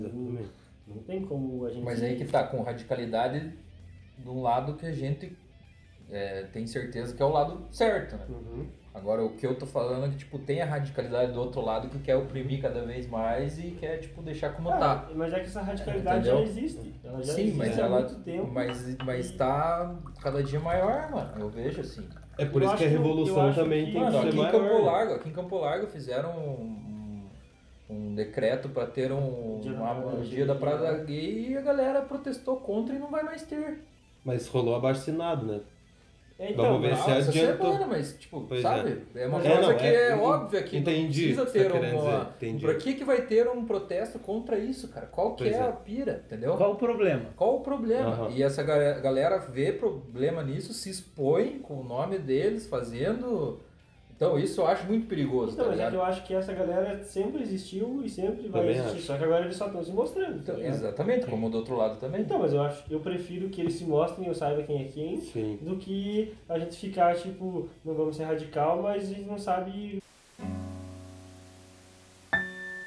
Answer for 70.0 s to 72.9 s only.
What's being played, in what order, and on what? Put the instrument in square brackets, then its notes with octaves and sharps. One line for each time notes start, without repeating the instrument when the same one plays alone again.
[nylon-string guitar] F#2 G#3 B3
[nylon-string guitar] F#3 [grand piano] A6